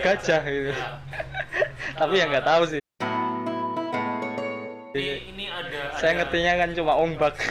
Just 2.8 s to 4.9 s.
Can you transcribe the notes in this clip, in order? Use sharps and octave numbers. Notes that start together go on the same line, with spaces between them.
A2 F#3 B3 E4
E4
E4
A2 G#3 B3
C#5
C#5